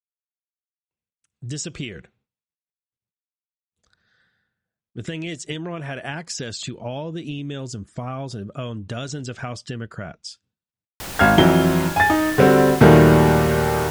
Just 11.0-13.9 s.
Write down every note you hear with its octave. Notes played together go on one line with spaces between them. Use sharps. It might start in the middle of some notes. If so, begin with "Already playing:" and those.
G#1 F5 F6 G#6
F2 E3 F#3 G7
G#5 A6
D#4
D3 G3 C4 F#4
D#2 A#2 D#3 F#3 G3 A3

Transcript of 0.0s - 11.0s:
disappeared. The thing is, Imran had access to all the emails and files and owned dozens of House Democrats.